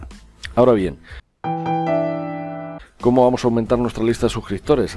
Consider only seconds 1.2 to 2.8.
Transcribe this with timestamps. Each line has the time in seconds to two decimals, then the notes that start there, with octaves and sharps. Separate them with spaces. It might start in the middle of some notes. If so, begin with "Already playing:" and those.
1.44 E3 G5
1.66 E3 G5
1.87 D4 E5